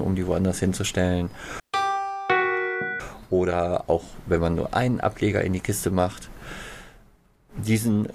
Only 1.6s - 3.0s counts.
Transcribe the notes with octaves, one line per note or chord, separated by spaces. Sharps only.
G4
F#4 A#4 F#6 B6 D7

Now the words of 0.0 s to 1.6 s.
um die woanders hinzustellen.